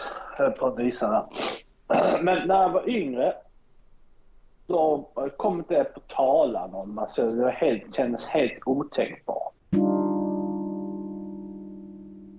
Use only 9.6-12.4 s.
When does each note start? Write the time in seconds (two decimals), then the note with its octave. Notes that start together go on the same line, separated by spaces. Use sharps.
9.73 G3 D4 D#4 F4